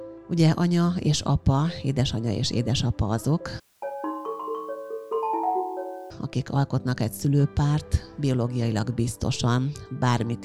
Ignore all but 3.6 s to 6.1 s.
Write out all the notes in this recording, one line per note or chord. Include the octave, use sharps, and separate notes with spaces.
C#5 G#5
D#4 C6
A4 C#6
C6
A4
C#6
C#5
A4
A4 C6
A5
E4 G#5
F#5
F#4
C#5